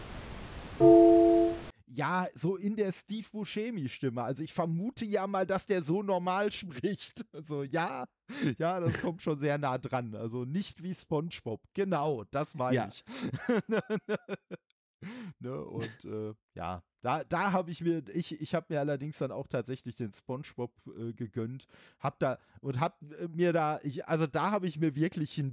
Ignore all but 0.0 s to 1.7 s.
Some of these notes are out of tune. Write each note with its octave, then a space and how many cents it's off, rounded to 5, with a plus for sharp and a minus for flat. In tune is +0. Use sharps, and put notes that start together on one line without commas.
E4 +40 A4 +5 E5 +35